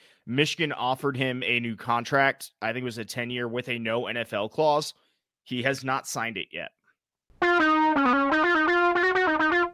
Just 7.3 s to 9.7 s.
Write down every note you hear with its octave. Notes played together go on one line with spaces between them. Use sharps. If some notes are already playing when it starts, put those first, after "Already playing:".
F4
D#4
C#4
B3
C#4
D#4
F4
D#4
F4
F4
F#4
F#4
D#4
D#4
F4